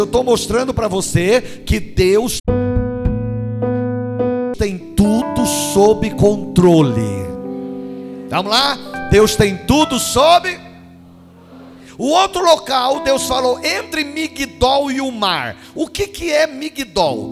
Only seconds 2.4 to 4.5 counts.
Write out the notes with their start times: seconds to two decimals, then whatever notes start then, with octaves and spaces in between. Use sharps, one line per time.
2.48 G2 B3
2.76 A2
3.05 A2
3.62 B3
4.19 B3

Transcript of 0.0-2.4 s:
eu estou mostrando para você que Deus